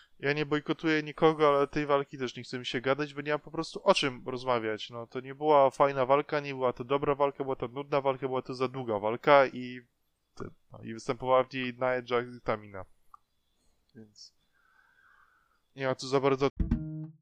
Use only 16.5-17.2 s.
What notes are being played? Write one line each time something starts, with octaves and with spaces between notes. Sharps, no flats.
E3
D#3